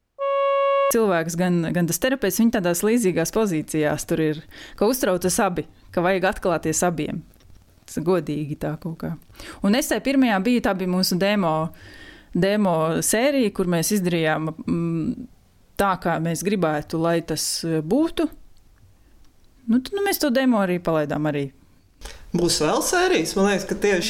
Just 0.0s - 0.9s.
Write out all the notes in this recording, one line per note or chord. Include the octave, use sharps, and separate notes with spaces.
C#5